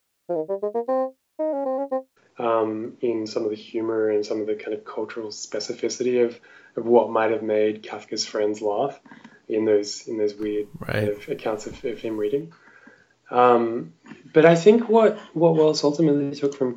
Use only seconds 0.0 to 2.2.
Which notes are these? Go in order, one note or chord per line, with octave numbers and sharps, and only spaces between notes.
F3
D#3
G3
G#3
A#3
C4
D#4
C#4
C4
C#4
C4